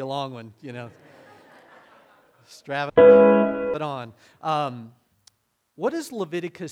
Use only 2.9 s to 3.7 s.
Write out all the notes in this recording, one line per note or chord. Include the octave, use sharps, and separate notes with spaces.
G#3 C#4 E4 B4